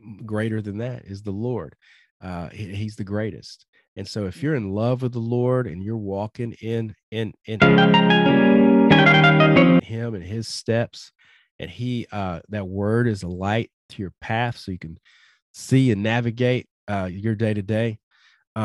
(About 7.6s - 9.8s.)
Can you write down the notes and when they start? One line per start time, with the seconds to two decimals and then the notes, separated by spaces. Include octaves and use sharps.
7.62 C#3 F3 G#3 F5
7.78 G5
7.94 A#5
8.10 G#5
8.26 G3 A#3 C#4
8.91 D#3 G3 C#4 G#5
8.99 G5
9.06 F5
9.14 G5
9.24 F5
9.40 D#5
9.56 F3 C4 C#5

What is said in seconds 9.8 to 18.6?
Him and His steps, and He uh, that Word is a light to your path, so you can see and navigate uh, your day to day.